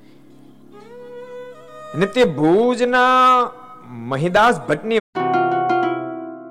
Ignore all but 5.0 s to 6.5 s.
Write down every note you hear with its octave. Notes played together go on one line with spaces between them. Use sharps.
C3 E3 F#4
F4
F#4
F4
E4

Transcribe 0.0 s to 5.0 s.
અને તે ભુજના મહિદાસ ભટ્ટની